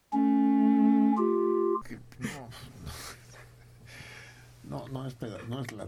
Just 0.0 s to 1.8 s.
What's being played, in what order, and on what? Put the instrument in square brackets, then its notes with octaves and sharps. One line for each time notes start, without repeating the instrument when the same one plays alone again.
[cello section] A3 [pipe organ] C#4
[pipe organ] F4 G4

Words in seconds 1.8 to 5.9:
que no. No, no es, no es la